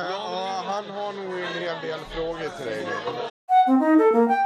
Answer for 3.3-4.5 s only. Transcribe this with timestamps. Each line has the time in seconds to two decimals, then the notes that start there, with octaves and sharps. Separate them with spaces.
3.49 F#5
3.67 C4
3.80 D#4
3.98 A4
4.12 A#3
4.28 G5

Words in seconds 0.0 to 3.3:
Ja, han har nog en hel del frågor till dig.